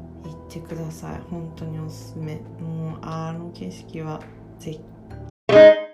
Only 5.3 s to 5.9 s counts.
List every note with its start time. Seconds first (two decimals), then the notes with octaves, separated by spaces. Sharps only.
5.49 A3
5.52 G#3
5.55 D#4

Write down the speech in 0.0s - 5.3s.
てください。本当におすすめ。もうあの景色は絶